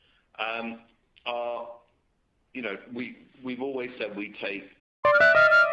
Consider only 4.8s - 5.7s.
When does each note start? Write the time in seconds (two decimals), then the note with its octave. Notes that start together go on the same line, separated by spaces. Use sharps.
5.04 D5 C6
5.14 F6
5.20 E5 F#6
5.35 D#5 F6
5.51 F6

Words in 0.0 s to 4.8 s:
Um, you know, We've always said we take